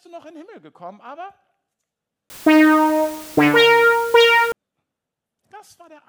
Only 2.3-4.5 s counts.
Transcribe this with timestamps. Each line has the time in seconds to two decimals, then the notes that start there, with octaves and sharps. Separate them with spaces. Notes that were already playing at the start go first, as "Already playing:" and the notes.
2.46 D#4
3.37 D3
3.54 A#4
4.14 A#4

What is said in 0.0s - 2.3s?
du noch in den Himmel gekommen, aber